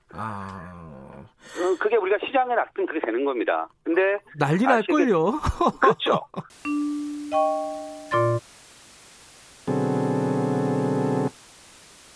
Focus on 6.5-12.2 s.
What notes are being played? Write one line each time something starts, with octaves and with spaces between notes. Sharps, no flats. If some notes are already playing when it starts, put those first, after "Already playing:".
D4
D#5 G5 C#6
A#2 F4 D5 C6 A6
B2 D3 F#3 C4 G#4 A4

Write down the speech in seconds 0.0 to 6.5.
아. 어, 그게 우리가 시장에 놨으면 그게 되는 겁니다. 근데 난리 날걸요. 그렇죠.